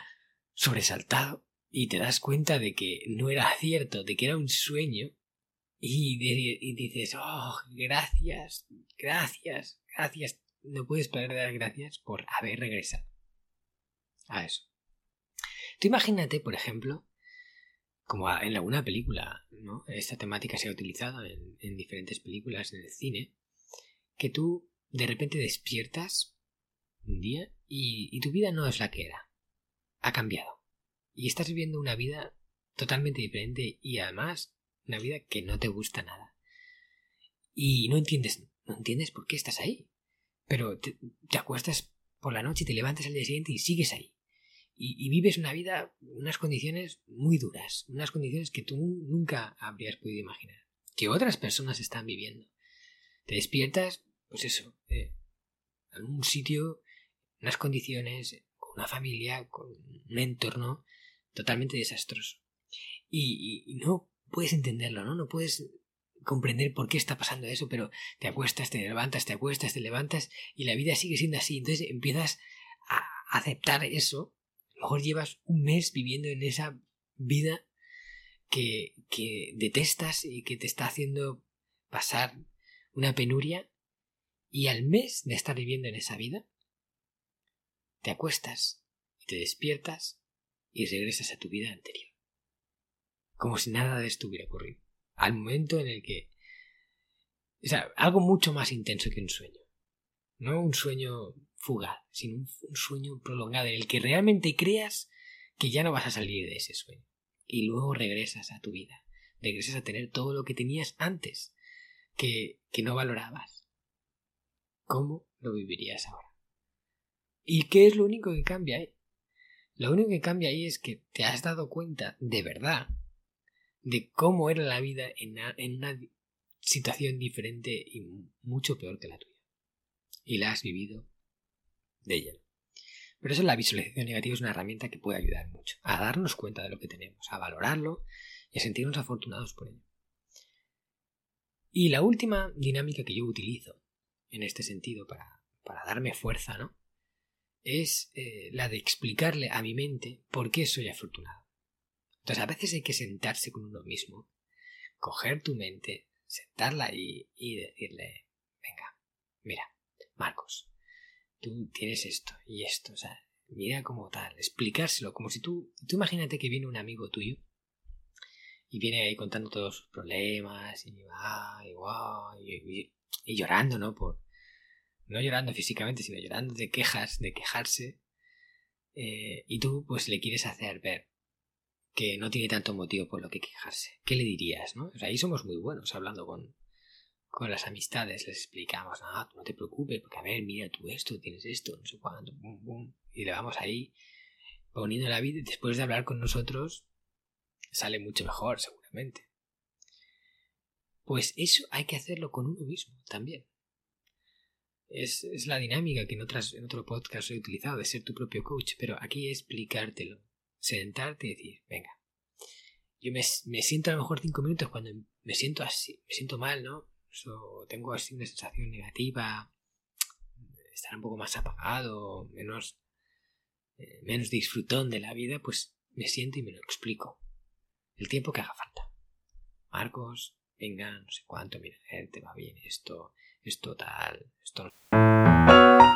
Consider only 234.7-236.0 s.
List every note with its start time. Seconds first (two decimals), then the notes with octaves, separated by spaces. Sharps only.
234.93 A2
235.26 E2
235.47 B3 F#4 C#5 E6 F6 F7
235.80 A#5 F7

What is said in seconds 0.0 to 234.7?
sobresaltado, y te das cuenta de que no era cierto, de que era un sueño, y, dices, oh, gracias, gracias, gracias. No puedes parar de dar gracias por haber regresado a eso. Tú imagínate, por ejemplo, como en alguna película, ¿no? Esta temática se ha utilizado en, en diferentes películas en el cine, que tú de repente despiertas un día y, y tu vida no es la que era. Ha cambiado. Y estás viviendo una vida totalmente diferente y además una vida que no te gusta nada. Y no entiendes, no entiendes por qué estás ahí. Pero te, acuestas por la noche y te levantas al día siguiente y sigues ahí. Y, vives una vida, unas condiciones muy duras, unas condiciones que tú nunca habrías podido imaginar, que otras personas están viviendo. Te despiertas, pues eso, eh, en un sitio, unas condiciones, con una familia, con un entorno totalmente desastroso. Y, no puedes entenderlo, ¿no? No puedes comprender por qué está pasando eso, pero te acuestas, te levantas, te acuestas, te levantas y la vida sigue siendo así. Entonces empiezas a aceptar eso. A lo mejor llevas un mes viviendo en esa vida que, que detestas y que te está haciendo pasar una penuria y al mes de estar viviendo en esa vida, te acuestas y te despiertas y regresas a tu vida anterior como si nada de esto hubiera ocurrido. Al momento en el que... O sea, algo mucho más intenso que un sueño. No un sueño fugaz, sino un, sueño prolongado en el que realmente creas que ya no vas a salir de ese sueño. Y luego regresas a tu vida. Regresas a tener todo lo que tenías antes, que, que no valorabas. ¿Cómo lo vivirías ahora? ¿Y qué es lo único que cambia ahí? Lo único que cambia ahí es que te has dado cuenta de verdad de cómo era la vida en una, situación diferente y mucho peor que la tuya. Y la has vivido de ella. Pero eso la visualización negativa es una herramienta que puede ayudar mucho a darnos cuenta de lo que tenemos, a valorarlo y a sentirnos afortunados por ello. Y la última dinámica que yo utilizo en este sentido para, para darme fuerza, ¿no? Es eh, la de explicarle a mi mente por qué soy afortunado. Entonces a veces hay que sentarse con uno mismo, coger tu mente, sentarla y, y decirle, venga, mira, Marcos, tú tienes esto y esto, o sea, mira como tal, explicárselo, como si tú, tú imagínate que viene un amigo tuyo y viene ahí contando todos sus problemas y va, y, y, llorando, ¿no? Por, no llorando físicamente, sino llorando de quejas, de quejarse, eh, y tú pues le quieres hacer ver que no tiene tanto motivo por lo que quejarse. ¿Qué le dirías, no? Ahí somos muy buenos hablando con, con las amistades, les explicamos, ah, no te preocupes, porque a ver, mira tú esto, tienes esto, no sé cuánto, bum, bum, y le vamos ahí poniendo la vida después de hablar con nosotros sale mucho mejor, seguramente. Pues eso hay que hacerlo con uno mismo también. Es, es la dinámica que en, otras, en otro podcast he utilizado de ser tu propio coach, pero aquí explicártelo sentarte y decir, venga, yo me, siento a lo mejor cinco minutos cuando me siento así, me siento mal, ¿no? O tengo así una sensación negativa, estar un poco más apagado, menos, eh, menos disfrutón de la vida, pues me siento y me lo explico. El tiempo que haga falta. Marcos, venga, no sé cuánto, mira, eh, te va bien esto, esto tal, esto no